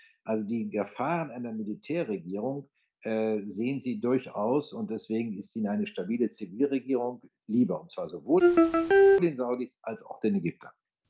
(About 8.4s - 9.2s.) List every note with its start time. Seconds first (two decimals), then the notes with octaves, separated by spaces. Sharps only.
8.41 F4
8.57 E4
8.74 E4
8.90 G4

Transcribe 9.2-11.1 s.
den Saudis als auch den Ägyptern.